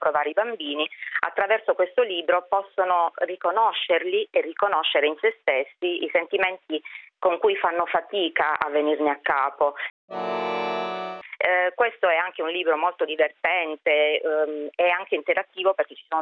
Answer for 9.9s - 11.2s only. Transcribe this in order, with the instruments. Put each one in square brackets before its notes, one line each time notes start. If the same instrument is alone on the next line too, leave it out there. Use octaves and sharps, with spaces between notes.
[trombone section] A#2 D3 E4 [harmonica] F#3 D5 E5